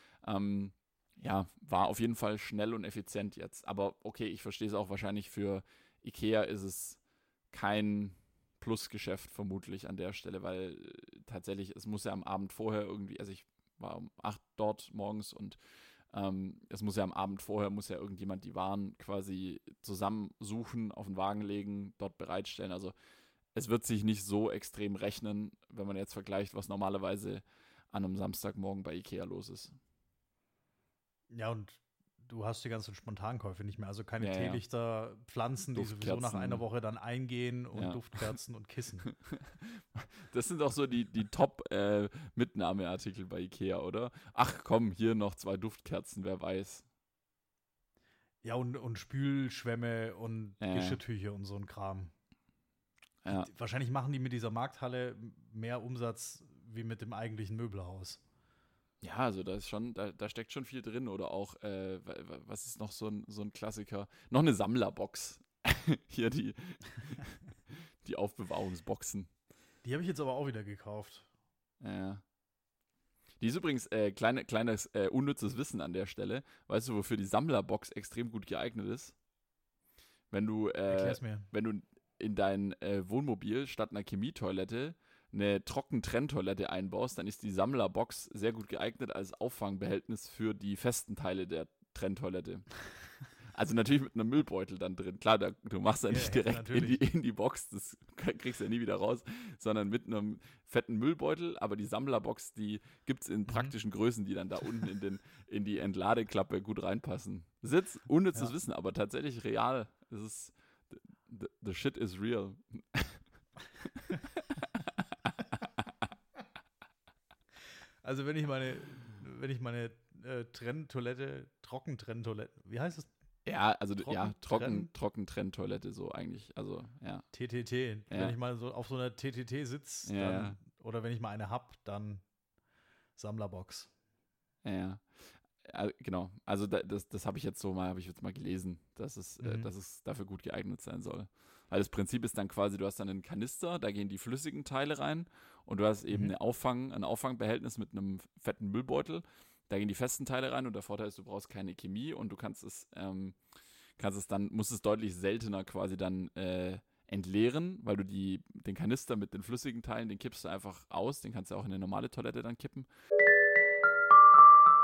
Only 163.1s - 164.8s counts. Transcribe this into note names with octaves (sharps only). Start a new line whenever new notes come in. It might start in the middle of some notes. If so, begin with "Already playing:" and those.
Already playing: G#4 B4 D5
B6
A6
B6
F6
D6
E6
D6
E6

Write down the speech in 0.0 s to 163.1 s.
ähm, ja, war auf jeden Fall schnell und effizient jetzt. Aber okay, ich verstehe es auch wahrscheinlich für Ikea ist es kein Plusgeschäft vermutlich an der Stelle, weil äh, tatsächlich, es muss ja am Abend vorher irgendwie, also ich war um 8 dort morgens und ähm, es muss ja am Abend vorher, muss ja irgendjemand die Waren quasi zusammensuchen, auf den Wagen legen, dort bereitstellen. Also es wird sich nicht so extrem rechnen, wenn man jetzt vergleicht, was normalerweise an einem Samstagmorgen bei Ikea los ist. Ja, und du hast die ganzen Spontankäufe nicht mehr. Also keine ja, Teelichter, ja. Pflanzen, die sowieso nach einer Woche dann eingehen und ja. Duftkerzen und Kissen. Das sind auch so die, die Top-Mitnahmeartikel äh, bei Ikea, oder? Ach komm, hier noch zwei Duftkerzen, wer weiß. Ja, und, und Spülschwämme und Geschirrtücher und so ein Kram. Ja. Wahrscheinlich machen die mit dieser Markthalle mehr Umsatz wie mit dem eigentlichen Möbelhaus. Ja, also da ist schon, da, da steckt schon viel drin. Oder auch, äh, was ist noch so ein, so ein Klassiker? Noch eine Sammlerbox. Hier die, die Aufbewahrungsboxen. Die habe ich jetzt aber auch wieder gekauft. Ja. Die ist übrigens äh, kleine, kleines äh, unnützes Wissen an der Stelle. Weißt du, wofür die Sammlerbox extrem gut geeignet ist? Wenn du, äh, wenn du in dein äh, Wohnmobil statt einer Chemietoilette eine Trockentrenntoilette einbaust, dann ist die Sammlerbox sehr gut geeignet als Auffangbehältnis für die festen Teile der Trenntoilette. Also natürlich mit einem Müllbeutel dann drin. Klar, da, du machst ja nicht direkt in die, in die Box, das kriegst du ja nie wieder raus, sondern mit einem fetten Müllbeutel. Aber die Sammlerbox, die gibt es in mhm. praktischen mhm. Größen, die dann da unten in, den, in die Entladeklappe gut reinpassen. Jetzt unnützes ja. Wissen, aber tatsächlich real. Es ist the, the shit is real. also wenn ich meine, wenn ich meine äh, Trenntoilette, Trockentrenntoilette, wie heißt es? Ja, also trocken, ja, trocken, trocken Trenntoilette so eigentlich, also ja. TTT, ja. wenn ich mal so auf so einer TTT sitze, ja. oder wenn ich mal eine hab, dann Sammlerbox. Ja, genau, also das, das habe ich jetzt so mal, habe ich jetzt mal gelesen, dass es, äh, mhm. äh, dass es dafür gut geeignet sein soll. Weil das Prinzip ist dann quasi, du hast dann einen Kanister, da gehen die flüssigen Teile rein und du hast eben mhm. eine Auffang, ein Auffangbehältnis mit einem fetten Müllbeutel. Da gehen die festen Teile rein und der Vorteil ist, du brauchst keine Chemie und du kannst es, ähm, kannst es dann, musst es deutlich seltener quasi dann äh, entleeren, weil du die, den Kanister mit den flüssigen Teilen, den kippst du einfach aus, den kannst du auch in eine normale Toilette dann kippen